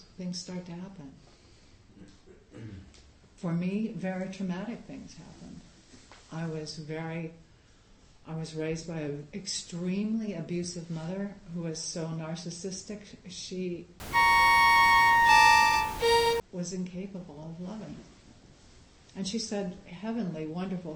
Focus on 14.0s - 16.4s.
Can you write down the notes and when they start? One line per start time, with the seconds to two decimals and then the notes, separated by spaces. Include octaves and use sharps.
14.15 A#5 C#6
15.26 A5 D6
16.01 A#4 A#5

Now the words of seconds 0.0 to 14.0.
things start to happen. For me, very traumatic things happened. I was very, I was raised by an extremely abusive mother who was so narcissistic, she